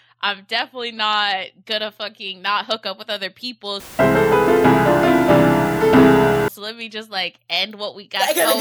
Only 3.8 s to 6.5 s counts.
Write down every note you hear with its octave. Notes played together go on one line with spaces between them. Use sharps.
C2 C3 E3 G#3 C5 E5
A4 C5
G#4 B4
F4 A4
C2 C3 E3 G#3 E4 G#4
D4 F4
F4
E4
C2 C3 E3 G#3 D4
A4
C2 C3 E3 G#3 E4 G#4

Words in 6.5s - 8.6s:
So let me just like end what we got going.